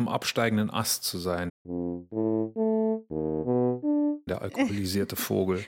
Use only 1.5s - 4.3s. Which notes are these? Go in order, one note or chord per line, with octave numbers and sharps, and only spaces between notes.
F2
A2
A3
D#2
B2
D4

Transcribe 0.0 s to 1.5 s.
dem absteigenden Ast zu sein,